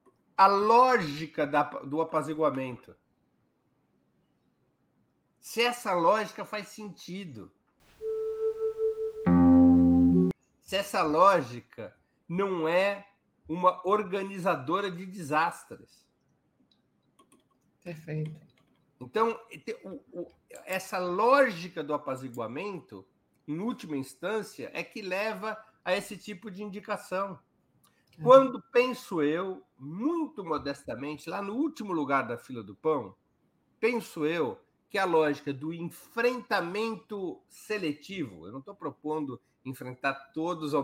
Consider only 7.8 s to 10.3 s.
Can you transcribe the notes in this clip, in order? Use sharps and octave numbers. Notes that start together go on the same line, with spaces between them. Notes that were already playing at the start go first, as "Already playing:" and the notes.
A4
F2 C4
F#4